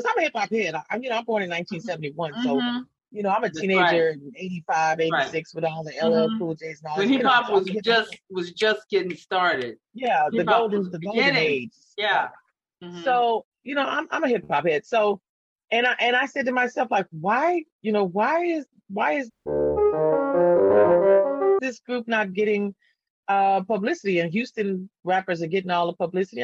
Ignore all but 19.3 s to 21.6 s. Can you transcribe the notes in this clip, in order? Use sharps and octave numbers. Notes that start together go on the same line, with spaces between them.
D2
G#4
D#3
C#4
F3
G2
G#2
F3
G3
C#4
G4